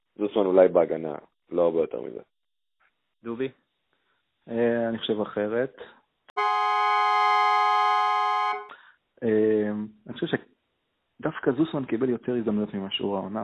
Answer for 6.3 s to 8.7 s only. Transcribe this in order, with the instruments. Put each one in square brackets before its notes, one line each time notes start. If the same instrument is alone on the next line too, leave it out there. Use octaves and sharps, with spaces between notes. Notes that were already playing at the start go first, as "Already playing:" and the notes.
[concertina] G#4 F#5 C6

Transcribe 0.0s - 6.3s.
זוסמן אולי בהגנה, לא הרבה יותר מזה. דובי? אה, אני חושב אחרת.